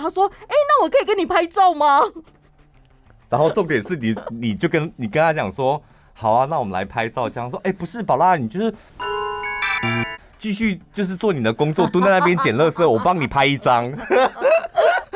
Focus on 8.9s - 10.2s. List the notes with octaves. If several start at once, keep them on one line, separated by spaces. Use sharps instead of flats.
G#4 A4 B5 C6 F#6 F7
G#6 C#7
G5 D6 E6 A6 B6
A#2 E4 G5 D6 F7